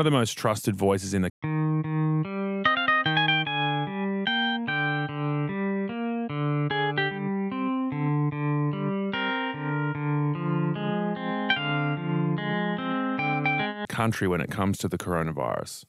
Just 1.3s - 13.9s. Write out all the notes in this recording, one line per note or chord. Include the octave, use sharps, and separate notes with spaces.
D#3
D#3
G3
C4 D#5
F5
D#5
D#3 G5
G#5
G5
D3 G#5
G3
A#3 G5
D3 G5
D3
G3
A#3
D3
D3 G#4
G4
G3
C4
D3
D3
G3
C4 A#4
D3
D3
F3
G#3
C4
G5
D3 F5
F3
G#3
C4
D3 G5
G5
G#3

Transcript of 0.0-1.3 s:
the most trusted voices in the